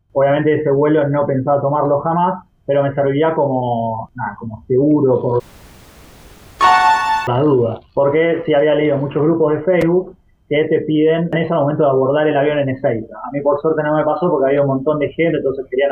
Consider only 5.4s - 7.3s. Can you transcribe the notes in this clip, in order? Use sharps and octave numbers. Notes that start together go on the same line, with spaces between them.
F#5 A5 A#5 C#6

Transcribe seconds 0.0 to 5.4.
Obviamente ese vuelo no pensaba tomarlo jamás, pero me serviría como, nada, como seguro por